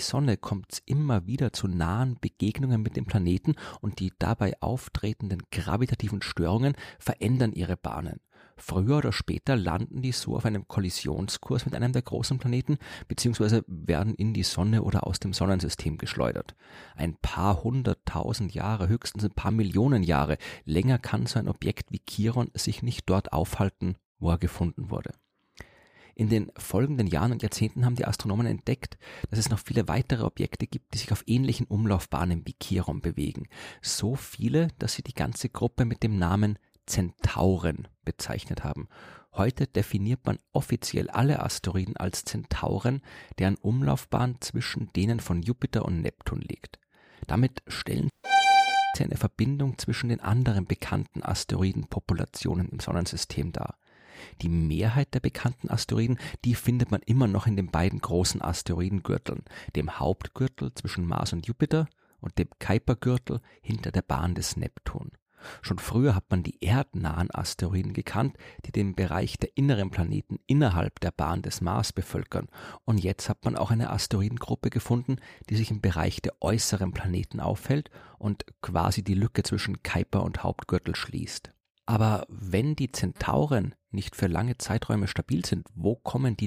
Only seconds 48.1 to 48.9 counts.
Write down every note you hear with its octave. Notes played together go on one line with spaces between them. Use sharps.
G5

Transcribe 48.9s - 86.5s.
sie eine Verbindung zwischen den anderen bekannten Asteroidenpopulationen im Sonnensystem dar. Die Mehrheit der bekannten Asteroiden, die findet man immer noch in den beiden großen Asteroidengürteln, dem Hauptgürtel zwischen Mars und Jupiter und dem Kuipergürtel hinter der Bahn des Neptun. Schon früher hat man die erdnahen Asteroiden gekannt, die den Bereich der inneren Planeten innerhalb der Bahn des Mars bevölkern. Und jetzt hat man auch eine Asteroidengruppe gefunden, die sich im Bereich der äußeren Planeten aufhält und quasi die Lücke zwischen Kuiper und Hauptgürtel schließt. Aber wenn die Zentauren nicht für lange Zeiträume stabil sind, wo kommen die